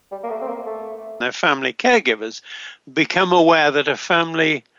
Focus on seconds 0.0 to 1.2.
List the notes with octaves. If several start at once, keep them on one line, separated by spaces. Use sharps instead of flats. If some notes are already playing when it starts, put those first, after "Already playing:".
G3
A#3
A3
C4
A#3
A3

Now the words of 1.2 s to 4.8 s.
their family caregivers become aware that a family